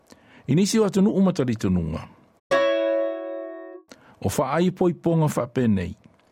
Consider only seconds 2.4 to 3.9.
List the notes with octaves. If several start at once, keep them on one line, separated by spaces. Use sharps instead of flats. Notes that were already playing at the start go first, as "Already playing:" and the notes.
E4 F#4 C#5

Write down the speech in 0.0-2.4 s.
Inisi wa tunu umatari tununga.